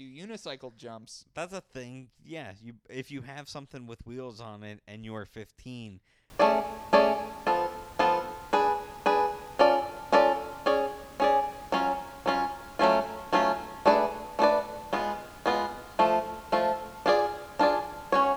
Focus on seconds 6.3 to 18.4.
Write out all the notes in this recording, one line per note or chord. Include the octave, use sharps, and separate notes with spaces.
A3 C#4 G#4 D5
A3 C#4 G#4 D5
F3 B3 F4 A4
F3 B3 F4 A4
D4 G#4 B4
D4 G#4 B4
C#4 F4 A4 D5
C#4 F4 A4 D5
C#4 G#4 D5
C#4 G#4 D5
F#3 C#4 F4
F#3 C#4 F4
F#3 A3 C#4 F4
F#3 A3 C#4 F4
A3 D4 G#4 B4 D5
A3 D4 G#4 B4 D5
G#3 B3 F4
G#3 B3 F4
F3 A3 F4
F3 A3 F4
D4 F4 G#4 D5
D4 F4 G#4 D5
C#4 F#4 C#5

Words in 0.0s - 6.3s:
unicycle jumps. That's a thing. Yeah, you if you have something with wheels on it and you're 15,